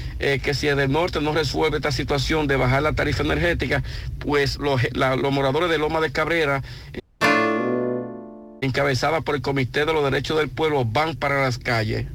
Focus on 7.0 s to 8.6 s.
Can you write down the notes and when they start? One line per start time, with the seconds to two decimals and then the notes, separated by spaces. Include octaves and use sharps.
7.21 A2 A3 D4 F4
7.60 B2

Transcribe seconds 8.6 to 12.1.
encabezada por el Comité de los Derechos del Pueblo, van para las calles.